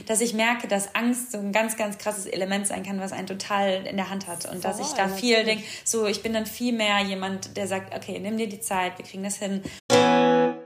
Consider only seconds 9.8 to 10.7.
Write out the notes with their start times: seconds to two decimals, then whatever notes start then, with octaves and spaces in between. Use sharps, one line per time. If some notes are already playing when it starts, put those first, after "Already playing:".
9.90 E3 B3 C#4